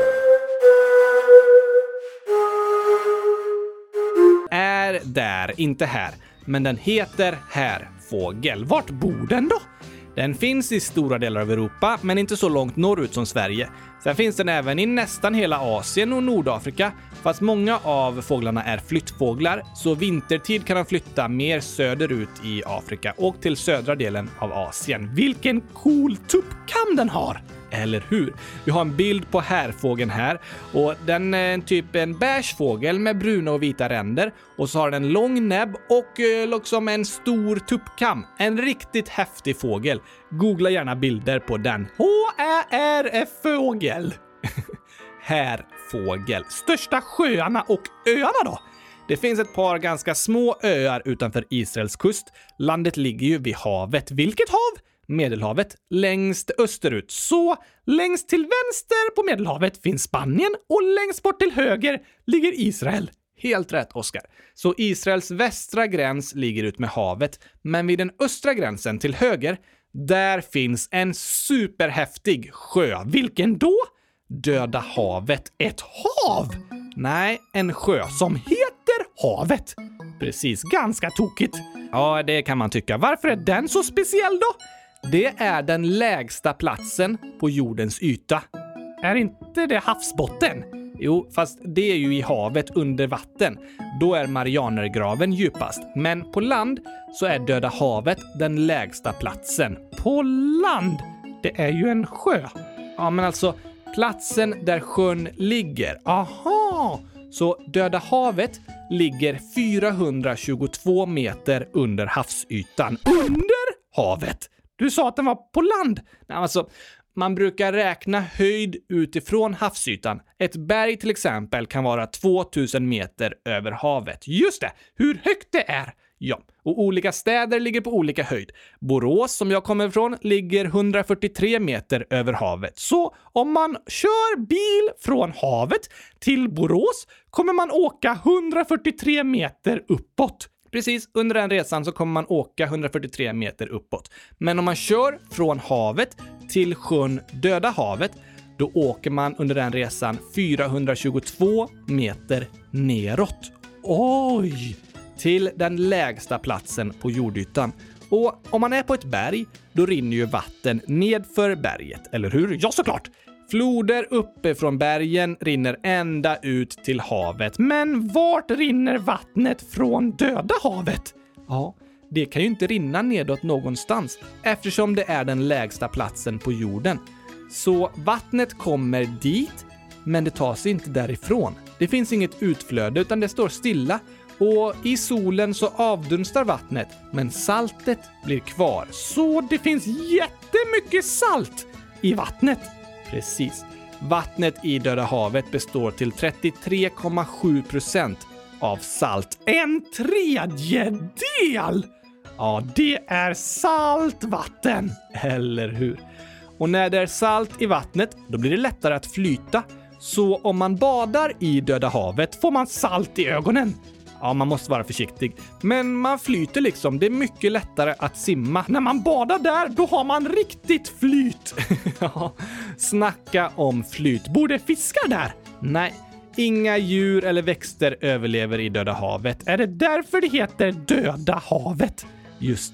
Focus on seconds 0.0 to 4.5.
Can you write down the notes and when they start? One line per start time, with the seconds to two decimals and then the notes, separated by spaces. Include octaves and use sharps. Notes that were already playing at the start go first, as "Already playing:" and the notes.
Already playing: C5
0.61 B4
2.27 G#4
3.94 G#4
4.15 F4